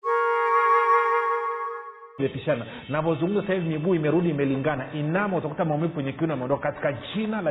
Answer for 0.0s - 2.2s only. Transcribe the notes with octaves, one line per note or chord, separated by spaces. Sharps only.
G#4 A#4 C#6